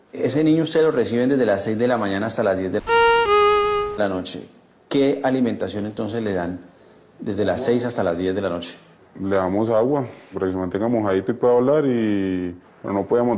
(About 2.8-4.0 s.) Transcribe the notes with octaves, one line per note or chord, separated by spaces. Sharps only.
A#4
G#4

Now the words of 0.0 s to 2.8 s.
Ese niño usted lo reciben desde las 6 de la mañana hasta las 10 de